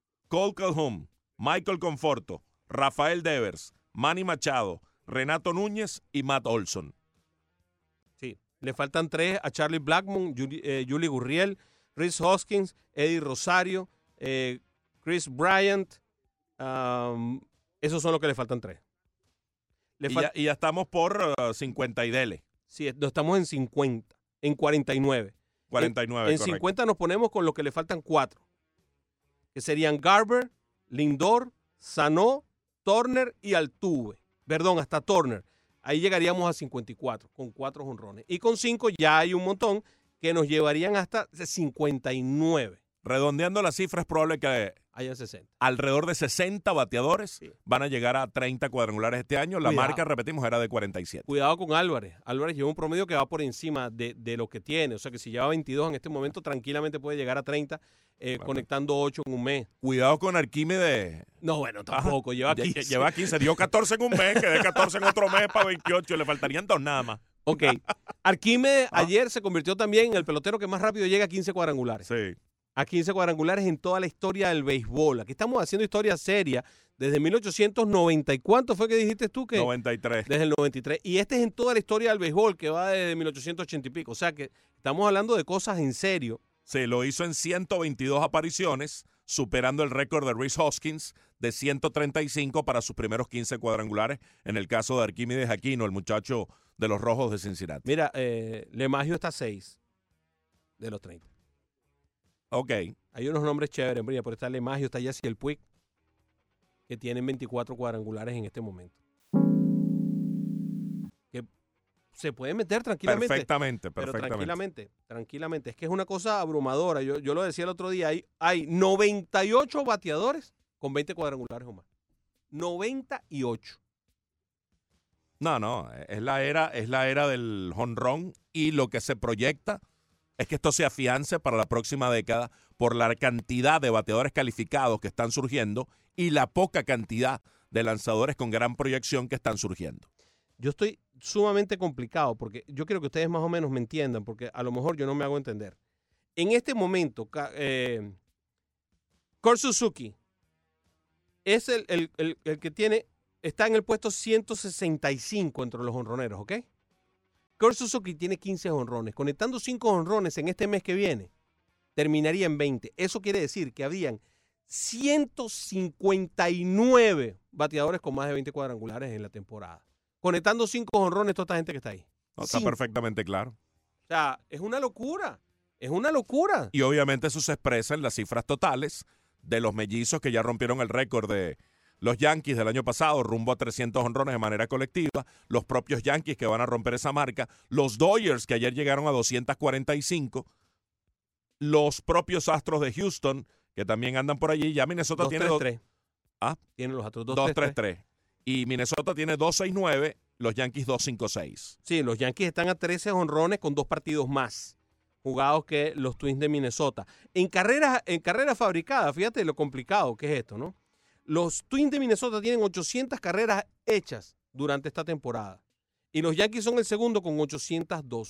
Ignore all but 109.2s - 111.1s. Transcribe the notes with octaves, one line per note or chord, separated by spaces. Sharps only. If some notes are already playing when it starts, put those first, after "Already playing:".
E3 G3 A3 B3 C#4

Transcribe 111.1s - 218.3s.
Que se puede meter tranquilamente. Perfectamente, Pero perfectamente. tranquilamente, tranquilamente. Es que es una cosa abrumadora. Yo, yo lo decía el otro día, hay, hay 98 bateadores con 20 cuadrangulares o más. 98. No, no, es la era, es la era del honrón y lo que se proyecta es que esto se afiance para la próxima década por la cantidad de bateadores calificados que están surgiendo y la poca cantidad de lanzadores con gran proyección que están surgiendo. Yo estoy sumamente complicado porque yo quiero que ustedes más o menos me entiendan porque a lo mejor yo no me hago entender. En este momento, eh, Suzuki es el- el que tiene, está en el puesto 165 entre los honroneros, ¿ok? Kurt Suzuki tiene 15 honrones. Conectando 5 honrones en este mes que viene, terminaría en 20. Eso quiere decir que habían 159 bateadores con más de 20 cuadrangulares en la temporada. Conectando 5 honrones toda esta gente que está ahí. No, está Cinco. perfectamente claro. O sea, es una locura. Es una locura. Y obviamente eso se expresa en las cifras totales de los mellizos que ya rompieron el récord de los Yankees del año pasado, rumbo a 300 honrones de manera colectiva, los propios Yankees que van a romper esa marca, los Dodgers que ayer llegaron a 245. los propios Astros de Houston, que también andan por allí. Ya Minnesota tiene dos- 2-3-3. Ah. Tienen los Astros 2-3-3. 2-3-3. Y Minnesota tiene 2-6-9, los Yankees 2-5-6. Sí, los Yankees están a 13 honrones con dos partidos más jugados que los Twins de Minnesota. En carreras en carrera fabricadas, fíjate lo complicado que es esto, ¿no? Los Twins de Minnesota tienen 800 carreras hechas durante esta temporada. Y los Yankees son el segundo con 802.